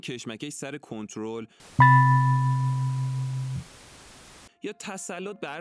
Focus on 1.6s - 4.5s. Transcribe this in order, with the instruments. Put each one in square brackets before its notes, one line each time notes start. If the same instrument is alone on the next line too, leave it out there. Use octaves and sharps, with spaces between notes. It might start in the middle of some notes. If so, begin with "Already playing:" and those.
[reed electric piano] C3 B5 A6